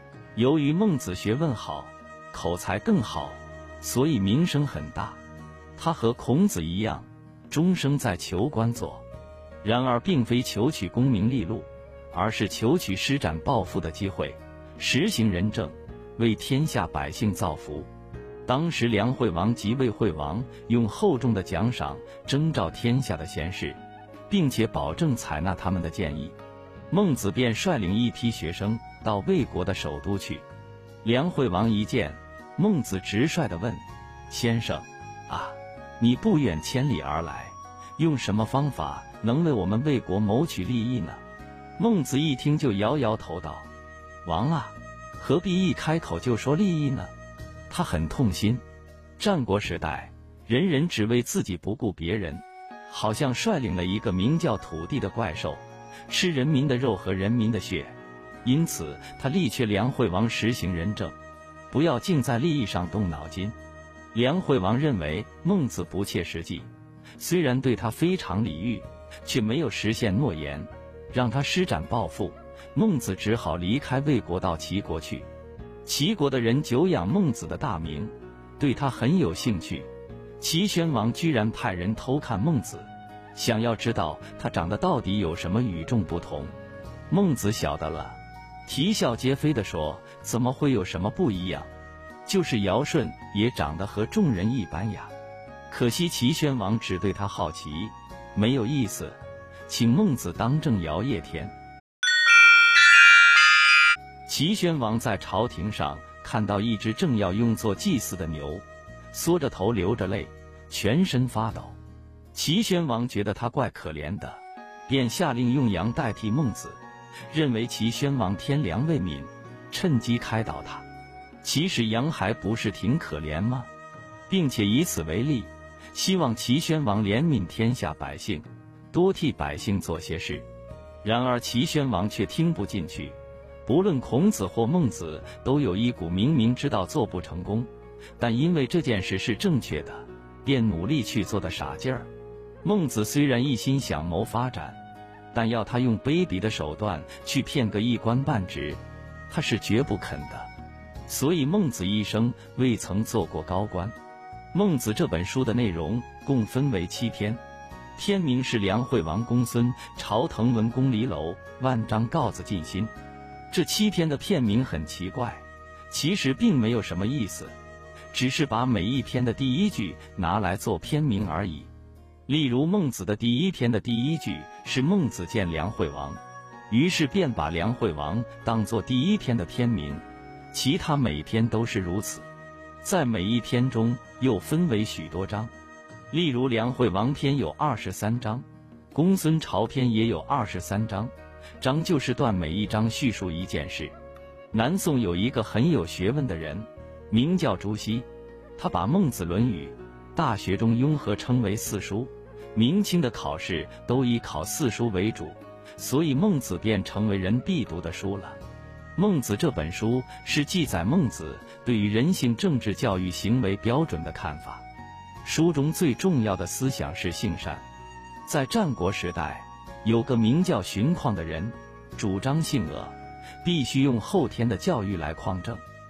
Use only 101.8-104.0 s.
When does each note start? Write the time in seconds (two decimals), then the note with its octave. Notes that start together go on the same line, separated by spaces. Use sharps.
102.03 F#6 A#6
102.26 F6 D7 E7
102.75 F#6 G#6 A6 B6 E7
102.92 G6 D7 D#7 F7
103.36 D#6 A6 C7 E7 F#7
103.65 C7 D#7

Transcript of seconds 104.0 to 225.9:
齐宣王在朝廷上。看到一只正要用作祭祀的牛，缩着头流着泪，全身发抖。齐宣王觉得他怪可怜的，便下令用羊代替孟子，认为齐宣王天良未泯，趁机开导他。其实羊还不是挺可怜吗？并且以此为例，希望齐宣王怜悯天下百姓，多替百姓做些事。然而齐宣王却听不进去。不论孔子或孟子，都有一股明明知道做不成功，但因为这件事是正确的，便努力去做的傻劲儿。孟子虽然一心想谋发展，但要他用卑鄙的手段去骗个一官半职，他是绝不肯的。所以孟子一生未曾做过高官。《孟子》这本书的内容共分为七篇，篇名是梁惠王公孙朝滕文公离娄万章告子尽心。这七篇的片名很奇怪，其实并没有什么意思，只是把每一篇的第一句拿来做片名而已。例如《孟子》的第一篇的第一句是孟子见梁惠王，于是便把梁惠王当作第一篇的片名。其他每篇都是如此，在每一篇中又分为许多章。例如《梁惠王篇》有二十三章，《公孙朝篇》也有二十三章。章就是段，每一章叙述一件事。南宋有一个很有学问的人，名叫朱熹，他把《孟子》《论语》《大学》中庸合称为四书。明清的考试都以考四书为主，所以《孟子》便成为人必读的书了。《孟子》这本书是记载孟子对于人性、政治、教育、行为标准的看法。书中最重要的思想是性善。在战国时代。有个名叫荀况的人，主张性恶，必须用后天的教育来匡正。